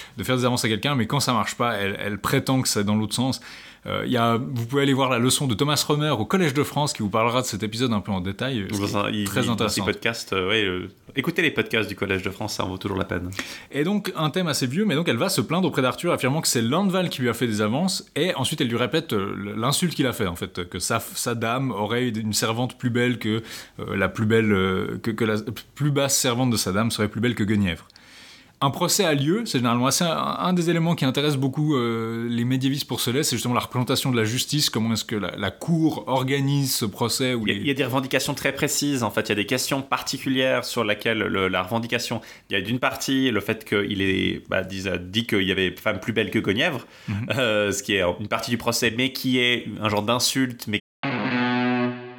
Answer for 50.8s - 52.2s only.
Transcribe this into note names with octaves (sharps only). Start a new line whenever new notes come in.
C#3
B2
G#2
C3
B2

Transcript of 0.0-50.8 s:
de faire des avances à quelqu'un, mais quand ça marche pas, elle, elle prétend que c'est dans l'autre sens. Euh, y a, vous pouvez aller voir la leçon de Thomas Romer au Collège de France qui vous parlera de cet épisode un peu en détail. il- très il- intéressant. euh, ouais, euh, écoutez les podcasts du Collège de France, ça en vaut toujours la peine. Et donc, un thème assez vieux, mais donc elle va se plaindre auprès d'Arthur, affirmant que c'est Landval qui lui a fait des avances, et ensuite elle lui répète euh, l'insulte qu'il a fait, en fait, que sa, sa dame aurait une servante plus belle que la plus belle, que, que la plus basse servante de sa dame serait plus belle que Guenièvre. Un procès a lieu, c'est généralement assez un, un des éléments qui intéresse beaucoup euh, les médiévistes pour cela, c'est justement la représentation de la justice, comment est-ce que la, la cour organise ce procès. Où Il y, a, les- il y a des revendications très précises, en fait, il y a des questions particulières sur laquelle le- la revendication. Il y a d'une partie le fait qu'il est bah, dit, dit qu'il y avait femme plus belle que Guenièvre, euh, ce qui est une partie du procès, mais qui est un genre d'insulte, mais